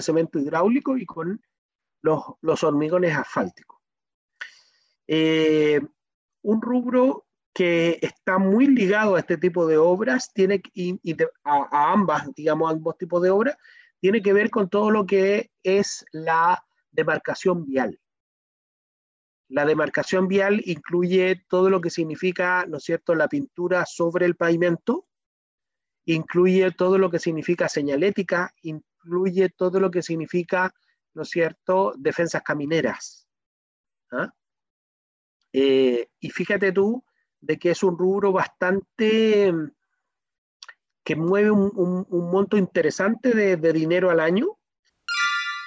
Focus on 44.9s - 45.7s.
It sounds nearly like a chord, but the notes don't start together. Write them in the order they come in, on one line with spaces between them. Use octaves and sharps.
F6 D#7 D6 B6 A6